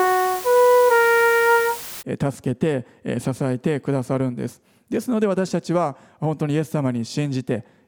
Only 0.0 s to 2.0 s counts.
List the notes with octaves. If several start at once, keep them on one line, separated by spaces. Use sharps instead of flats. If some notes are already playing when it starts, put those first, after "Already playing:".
Already playing: F#4
B4
A#4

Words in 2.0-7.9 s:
助けて支えてくださるんです。ですので私たちは本当にイエス様に信じて